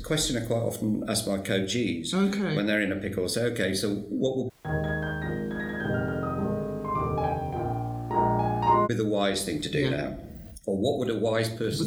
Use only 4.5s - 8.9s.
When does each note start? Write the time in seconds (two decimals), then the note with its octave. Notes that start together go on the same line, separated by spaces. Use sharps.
4.65 D#2 D#3 G#3 G#6
4.84 G#6
5.02 G6
5.22 G#1 G#2 F3 A#3 A#6
5.51 G#6
5.60 A#6
5.69 G#6
5.80 F1 F2 D#3 G#3 G6
5.94 F6
6.08 F6
6.23 D#6
6.38 G#1 G2 D3 G#3
6.85 C6
6.95 F1 D#2 D3 D6
7.18 G#5
7.24 G5
7.52 A#1 A#2 F3 G5
8.10 A#1 A#2 G#3 A#5
8.39 G#5
8.62 A#5
8.67 F3 G#3 C6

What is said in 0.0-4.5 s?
question I quite often ask my coachees Okay. when they're in a pickle. Say, okay, so what would